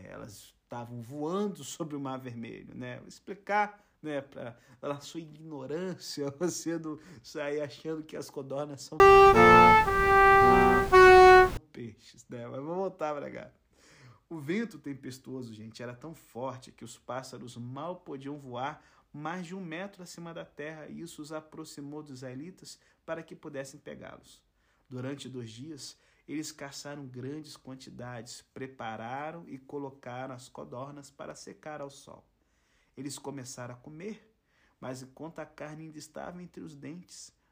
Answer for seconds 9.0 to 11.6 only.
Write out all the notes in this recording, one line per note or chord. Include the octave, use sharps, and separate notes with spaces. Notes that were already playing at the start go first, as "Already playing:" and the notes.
Already playing: G4
A#2 F3 A4
G4
B2 F#3
F#4